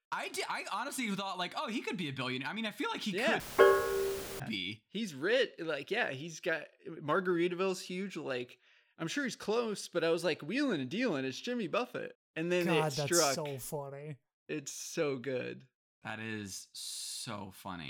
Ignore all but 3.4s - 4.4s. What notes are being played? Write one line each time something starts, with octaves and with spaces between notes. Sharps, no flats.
D4 G4 A#4 C5 D5